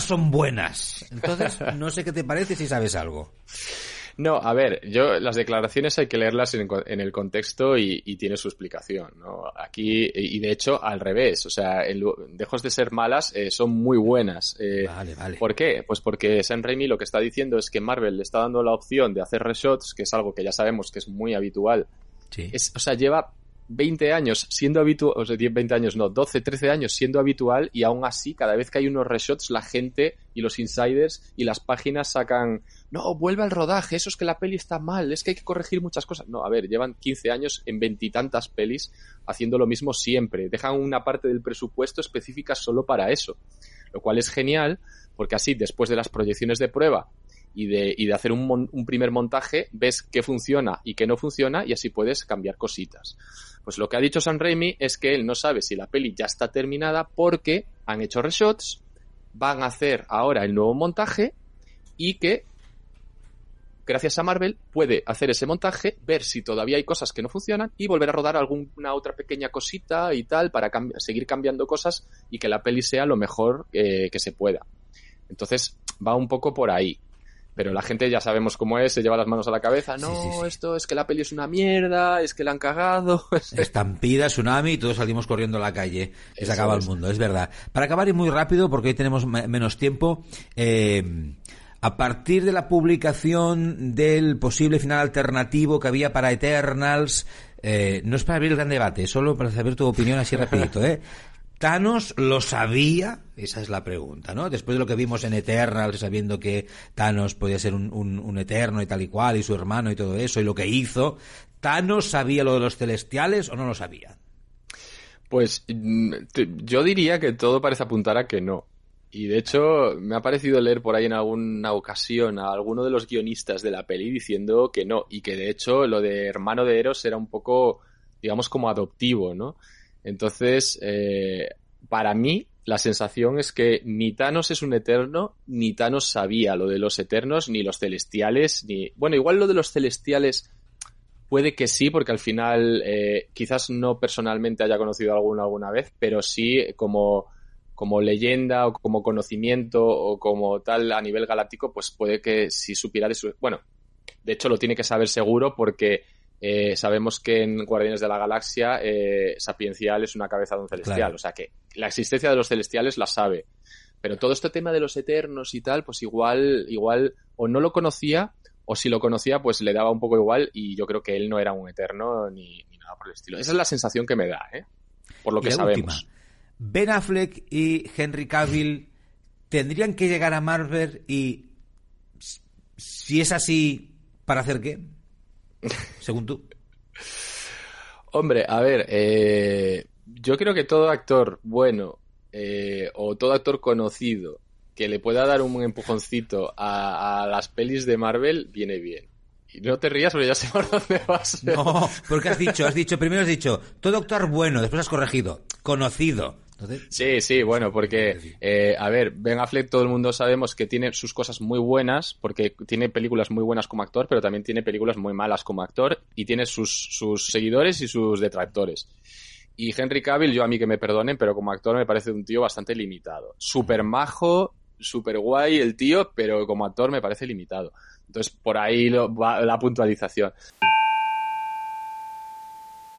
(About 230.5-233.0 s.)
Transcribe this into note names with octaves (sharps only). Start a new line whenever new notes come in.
A5 G6 D7 D#7 F7